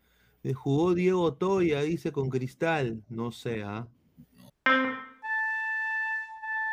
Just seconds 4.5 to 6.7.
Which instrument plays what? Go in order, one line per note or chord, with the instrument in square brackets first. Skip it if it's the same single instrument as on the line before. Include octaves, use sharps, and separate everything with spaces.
[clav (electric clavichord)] C4
[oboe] A5
A5